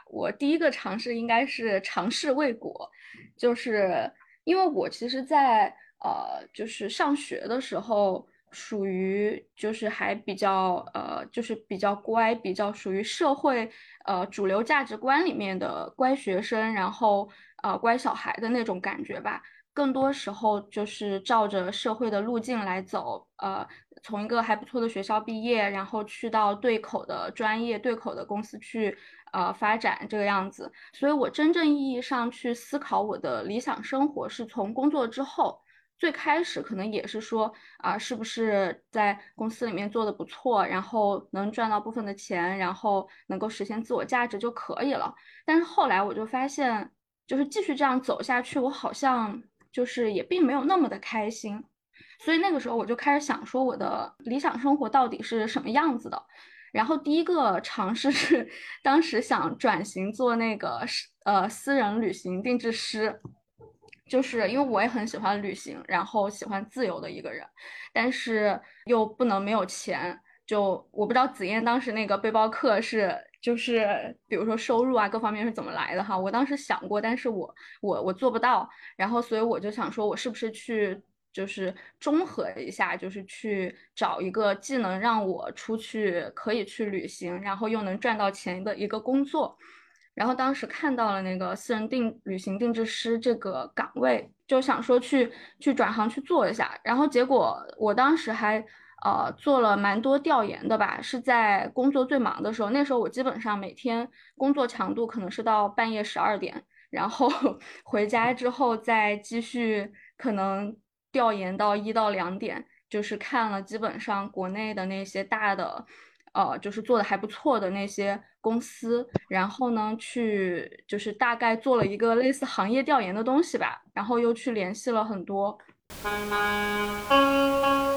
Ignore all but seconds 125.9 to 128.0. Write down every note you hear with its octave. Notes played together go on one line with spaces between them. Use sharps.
G#3
G#3
C#4
C#4